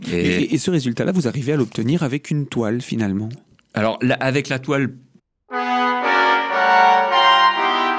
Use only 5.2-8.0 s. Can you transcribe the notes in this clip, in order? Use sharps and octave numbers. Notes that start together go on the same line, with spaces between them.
B3 G#4
A#3 C#4 D4 F#4 A#4 D5
G3 A3 A#4 C#5 F#5
G3 F4 G5 A#5 C6
G#3 B3 D#4 E4 G4